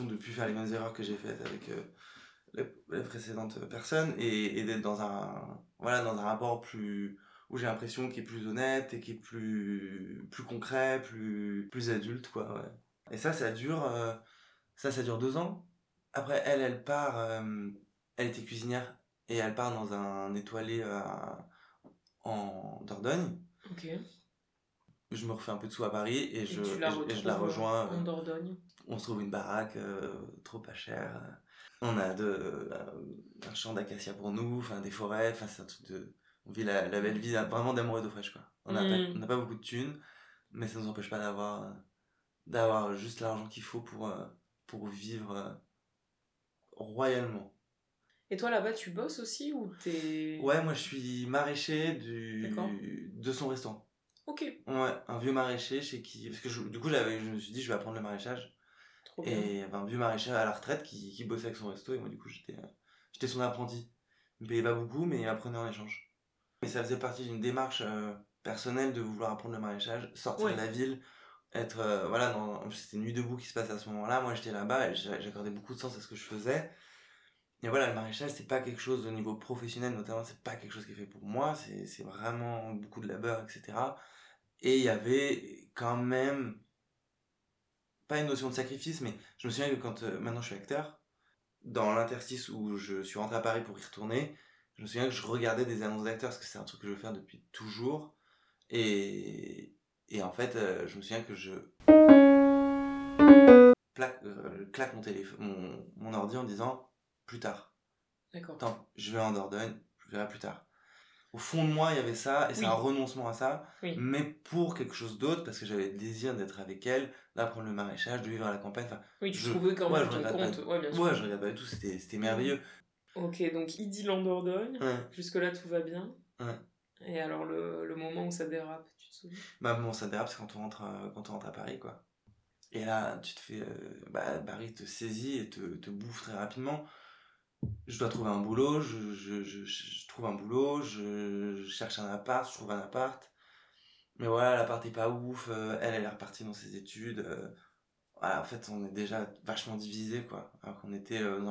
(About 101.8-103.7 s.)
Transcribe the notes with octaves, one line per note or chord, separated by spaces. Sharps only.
D#4
C#4
D4
C#4
B3